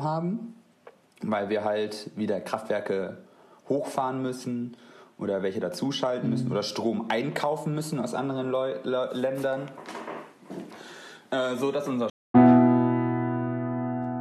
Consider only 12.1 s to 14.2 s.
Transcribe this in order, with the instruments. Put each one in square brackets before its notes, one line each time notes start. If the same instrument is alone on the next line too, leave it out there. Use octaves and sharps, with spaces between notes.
[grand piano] B2 B3 E4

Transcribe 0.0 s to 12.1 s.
haben, weil wir halt wieder Kraftwerke hochfahren müssen oder welche dazuschalten müssen oder Strom einkaufen müssen aus anderen Leu Ländern. Äh, so dass unser